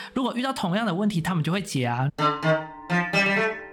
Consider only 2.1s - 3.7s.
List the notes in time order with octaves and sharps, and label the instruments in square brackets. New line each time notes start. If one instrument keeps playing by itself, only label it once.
[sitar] D3
D#3
F3
G3
G3
A3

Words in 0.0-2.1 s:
如果遇到同样的问题，他们就会解啊。